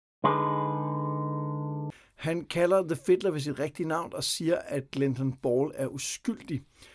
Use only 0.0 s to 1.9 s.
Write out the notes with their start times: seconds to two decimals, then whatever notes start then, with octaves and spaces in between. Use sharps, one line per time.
0.24 D3 G#3 D#4 G#4 B4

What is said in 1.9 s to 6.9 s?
Han kalder The Fiddler ved sit rigtige navn og siger, at Glenton Ball er uskyldig.